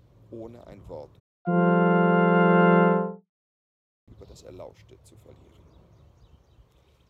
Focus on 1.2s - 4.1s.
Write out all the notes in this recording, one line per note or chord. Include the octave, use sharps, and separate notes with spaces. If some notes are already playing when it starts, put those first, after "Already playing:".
F3 G3 A4 C5 F5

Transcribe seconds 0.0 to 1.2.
ohne ein Wort